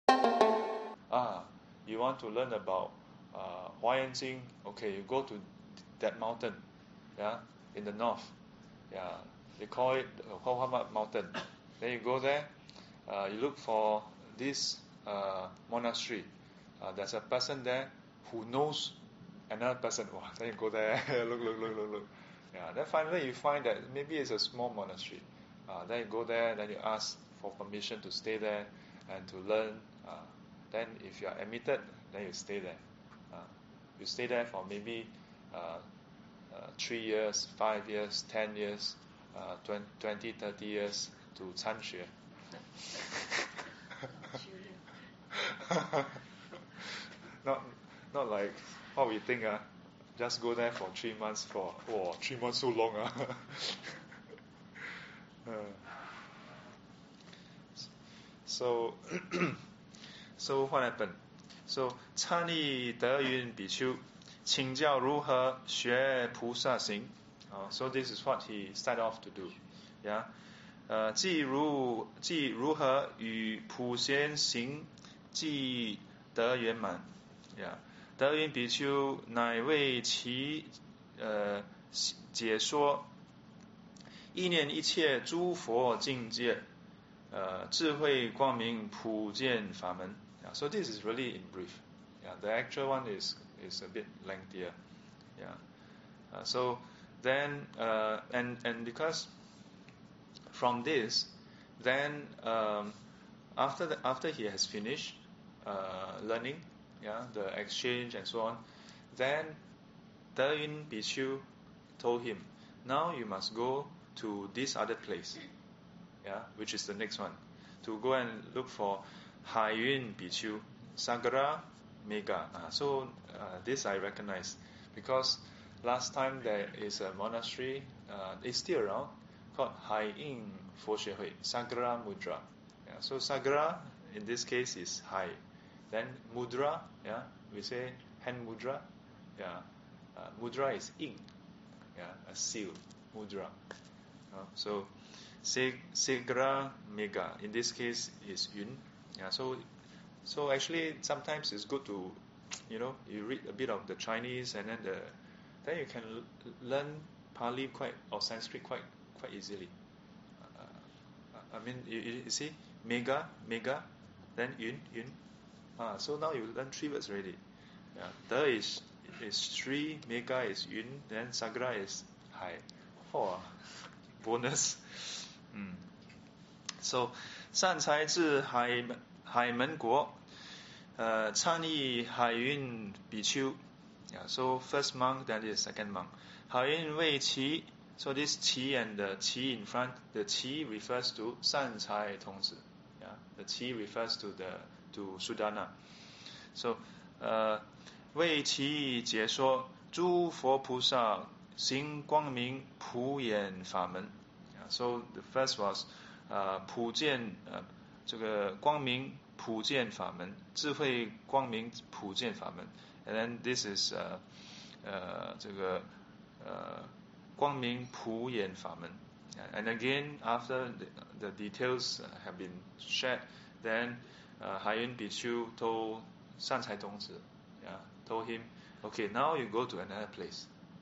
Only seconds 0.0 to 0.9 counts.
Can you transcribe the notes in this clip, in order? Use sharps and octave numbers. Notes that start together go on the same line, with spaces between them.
C4
A#3
A3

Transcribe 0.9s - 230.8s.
ah, you want to learn about uh, Huayan Jing, okay, you go to that mountain, yeah, in the north, yeah, they call it Hoa Mountain. then you go there, uh, you look for this uh, monastery, uh, there's a person there who knows another person. Wow, then you go there, look, look, look, look, look. Yeah, then finally you find that maybe it's a small monastery. Uh, then you go there, then you ask for permission to stay there and to learn. Uh, then if you are admitted, then you stay there. Uh, you stay there for maybe uh, uh, three years, five years, ten years, uh, 20, 30 years to 参学. not not like what we think ah. Just go there for three months for oh three months so long ah. uh, so so what happened? So 参议德云比丘 请教如何学菩萨行。Uh, so this is what he started off to do. Yeah. 呃，即如即如何与普贤行即得圆满，呀，德云比丘乃为其呃解说，意念一切诸佛境界，呃智慧光明普见法门。啊 so this is really in brief. Yeah, the actual one is is a bit lengthier. Yeah, so then uh, and and because from this, then um, after after he has finished, uh, learning, yeah, the exchange and so on, then Yun Bichu told him, now you must go to this other place, yeah, which is the next one, to go and look for Haiyun Bichu, Sagara Mega. Uh, so uh, this I recognize because last time there is a monastery, uh, it's still around, called Hai Ying Fo Hui, Sagara Mudra. Yeah, so Sagara in this case is Hai. Then mudra, yeah, we say hand mudra, yeah. Uh, mudra is ink, yeah, a seal, mudra. Uh, so segra mega in this case is yun. Yeah, so so actually sometimes it's good to you know you read a bit of the Chinese and then the then you can l- learn Pali quite or Sanskrit quite quite easily. Uh, I mean you, you see mega mega then yun yun Ah, so now you learn Sri words already. Yeah. De is is three Mega is Yun, then Sagra is Hai. Oh, bonus. Mm. So, Yeah, so first monk, then is second monk. 海运为其 So this qi and the qi in front, the qi refers to 善财童子. Yeah, the qi refers to the to Sudana. So, uh, 为其解说诸佛菩萨行光明普眼法门. Yeah, so the first was uh, 普见 uh, 这个光明普见法门，智慧光明普见法门。And then this is 呃 呃这个呃光明普眼法门。And again, after the, the details have been shared, then uh, Haiyun Bichu told San Cai yeah, told him, okay, now you go to another place.